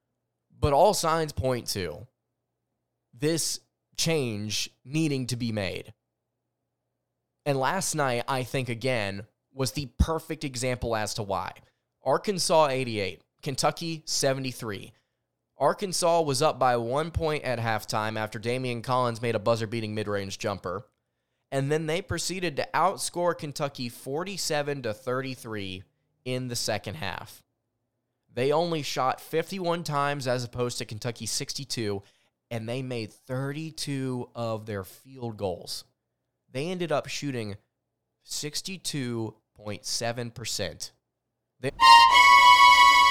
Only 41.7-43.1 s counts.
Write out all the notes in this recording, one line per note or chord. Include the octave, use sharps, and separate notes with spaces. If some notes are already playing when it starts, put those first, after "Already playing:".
A#5 C6
B5 C#6